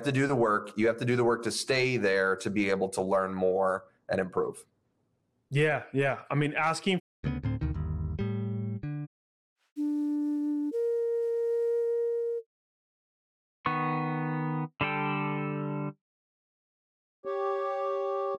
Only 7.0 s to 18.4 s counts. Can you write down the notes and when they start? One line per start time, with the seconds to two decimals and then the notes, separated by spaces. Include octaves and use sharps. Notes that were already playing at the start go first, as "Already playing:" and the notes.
7.24 D2 C#3 A#3 B3
7.43 D2 A2 C4
7.61 D2 B2 D#3
7.74 G1 D#2
8.19 A2 G3
8.83 D3
9.77 D4
10.72 A#4
13.66 D#3 B3 C#6
14.81 D3 G3 A4 G5
17.25 G4 C#5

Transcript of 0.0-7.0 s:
to do the work. You have to do the work to stay there to be able to learn more and improve. Yeah, yeah. I mean, asking